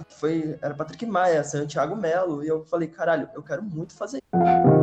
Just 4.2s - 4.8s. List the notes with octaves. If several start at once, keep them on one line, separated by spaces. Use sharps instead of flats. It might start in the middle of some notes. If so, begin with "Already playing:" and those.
F2 F#5
F5
F#5
C3 D#3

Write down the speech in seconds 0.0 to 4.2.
Que foi, era Patrick Maia, Santiago Melo, e eu falei, caralho, eu quero muito fazer